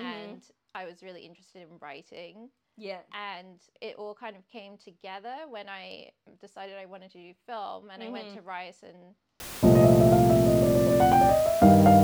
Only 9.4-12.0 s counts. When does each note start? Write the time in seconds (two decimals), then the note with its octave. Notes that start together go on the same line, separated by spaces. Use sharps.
9.63 C2 A#2 F3 A3 C4 D#5
9.75 D#5
9.84 E5
9.87 D#5
10.00 E5
10.12 F5
10.30 E5
10.46 D#5
10.62 D5
10.75 D5
10.87 D5
11.00 F#5
11.12 G5
11.21 D5
11.29 D#5
11.46 E5
11.61 G2 D#3 G3 F5
11.86 F5